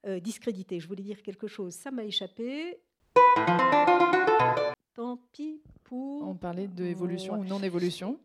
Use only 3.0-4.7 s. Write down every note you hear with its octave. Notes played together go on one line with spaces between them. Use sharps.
B4
A2
F3
C4
D4
F4
F4
F#4
A4
B2
D5